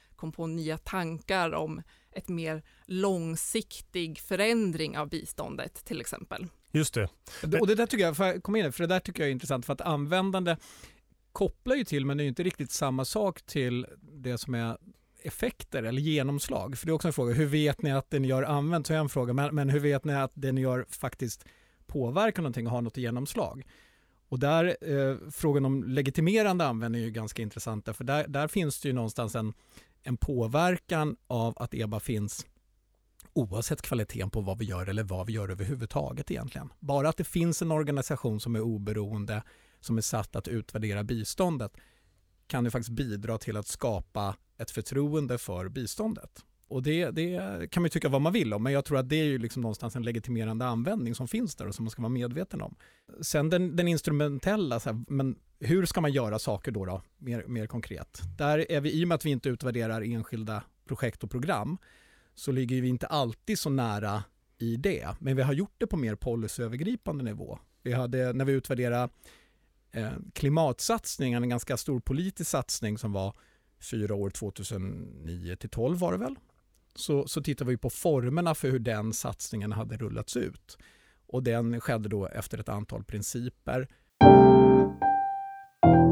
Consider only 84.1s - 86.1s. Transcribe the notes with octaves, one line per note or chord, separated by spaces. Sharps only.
D2 C3 G3 D4 G5
G5
E1 E2 E3 F5
G5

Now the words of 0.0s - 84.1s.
kom på nya tankar om ett mer långsiktig förändring av biståndet till exempel. Just det. Och det där tycker jag, för, kom in, för det där tycker jag är intressant för att användande kopplar ju till, men det är inte riktigt samma sak till det som är effekter eller genomslag. För det är också en fråga, hur vet ni att det ni gör används? Är en fråga, men, men hur vet ni att det ni gör faktiskt påverkar någonting och har något genomslag? Och där, eh, frågan om legitimerande användning är ju ganska intressant, för där, där finns det ju någonstans en, en påverkan av att EBA finns oavsett kvaliteten på vad vi gör eller vad vi gör överhuvudtaget egentligen. Bara att det finns en organisation som är oberoende, som är satt att utvärdera biståndet kan ju faktiskt bidra till att skapa ett förtroende för biståndet. Och det, det, kan man tycka vad man vill om, men jag tror att det är ju liksom någonstans en legitimerande användning som finns där och som man ska vara medveten om. Sen den, den instrumentella, så här, men hur ska man göra saker då, då mer, mer konkret? Där är vi, i och med att vi inte utvärderar enskilda projekt och program, så ligger vi inte alltid så nära i det, men vi har gjort det på mer policyövergripande nivå. Vi hade, när vi utvärderade eh, klimatsatsningen, en ganska stor politisk satsning som var fyra år 2009 till 12 var det väl. Så, så tittade vi på formerna för hur den satsningen hade rullats ut. Och den skedde då efter ett antal principer